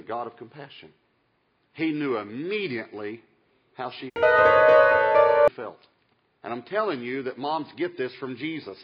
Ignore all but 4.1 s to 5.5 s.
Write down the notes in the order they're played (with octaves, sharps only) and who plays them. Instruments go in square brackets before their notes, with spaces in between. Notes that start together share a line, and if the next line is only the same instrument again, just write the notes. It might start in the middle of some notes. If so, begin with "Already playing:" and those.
[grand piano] A#4
[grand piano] A4 B4 [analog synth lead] D#5
[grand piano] C5
B4 C#5
B4 C#5
A4
[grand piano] A#4 [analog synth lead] D5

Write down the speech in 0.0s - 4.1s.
a God of compassion. He knew immediately how she